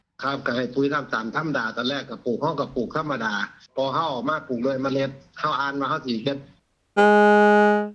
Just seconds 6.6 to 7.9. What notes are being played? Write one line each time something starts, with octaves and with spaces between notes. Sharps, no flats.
G#3